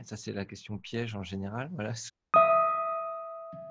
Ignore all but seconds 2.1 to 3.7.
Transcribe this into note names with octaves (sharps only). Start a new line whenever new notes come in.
E5 D#6